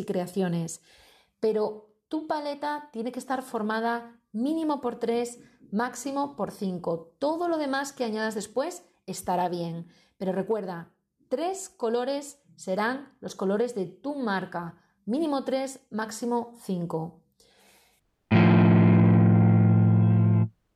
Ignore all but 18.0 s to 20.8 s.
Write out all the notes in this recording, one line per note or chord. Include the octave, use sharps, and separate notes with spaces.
A2 F3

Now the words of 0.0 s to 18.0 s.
creaciones, pero tu paleta tiene que estar formada mínimo por 3, máximo por 5. Todo lo demás que añadas después estará bien. Pero recuerda, tres colores serán los colores de tu marca. Mínimo 3, máximo 5.